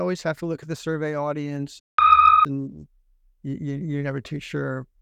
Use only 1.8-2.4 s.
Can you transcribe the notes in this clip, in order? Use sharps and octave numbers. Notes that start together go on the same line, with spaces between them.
D#6